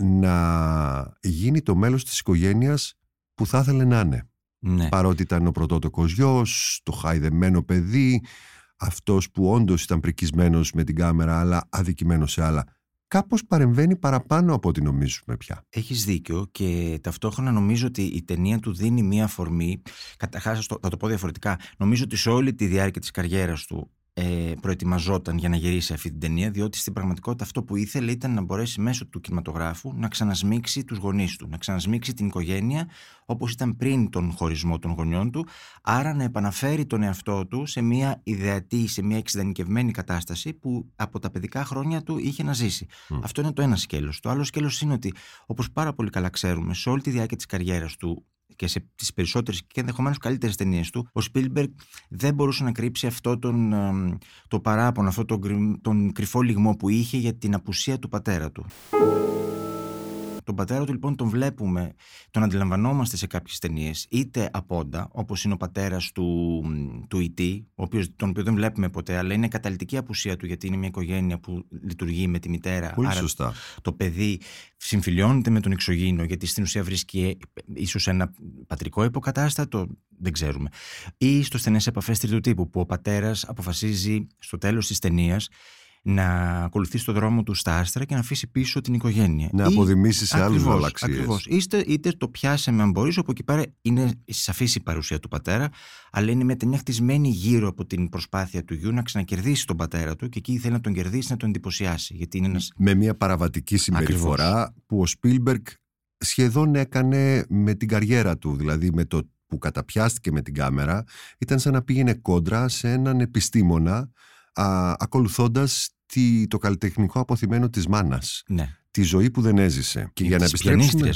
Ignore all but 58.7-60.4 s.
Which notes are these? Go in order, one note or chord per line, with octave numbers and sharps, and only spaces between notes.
G#4
G#1 G#2 E3 C4 A4